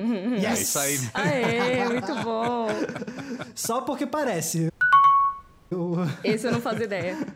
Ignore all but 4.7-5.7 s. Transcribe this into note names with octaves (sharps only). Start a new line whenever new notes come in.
F#6
C#6
C#6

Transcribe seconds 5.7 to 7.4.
O... Esse eu não fazia ideia.